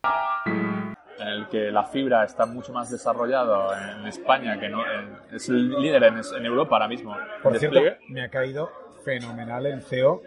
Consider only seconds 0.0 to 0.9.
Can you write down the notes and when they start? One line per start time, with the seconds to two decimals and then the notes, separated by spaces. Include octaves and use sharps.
0.04 E5 G5 G#5 A#5 D6 F6
0.46 A2 F#3 G#3 B6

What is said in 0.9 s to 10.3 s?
en el que la fibra está mucho más desarrollado en España, que no, es el líder en, en Europa ahora mismo. Por cierto, me ha caído fenomenal el CEO.